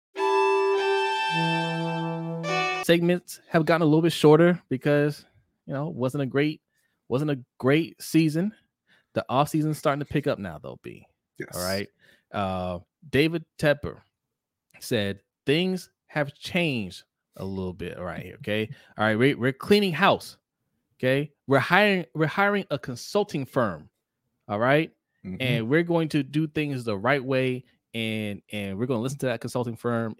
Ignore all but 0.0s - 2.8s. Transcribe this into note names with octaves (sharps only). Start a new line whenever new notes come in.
E4 G4 A5
G5 A5
E3
F#4 D5